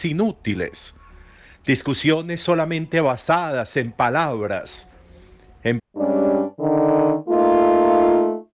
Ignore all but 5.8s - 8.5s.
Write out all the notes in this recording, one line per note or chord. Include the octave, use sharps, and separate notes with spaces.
G2 G3 G#3 C#4 D4
D3 D#3
A3 A#3 D#4 F4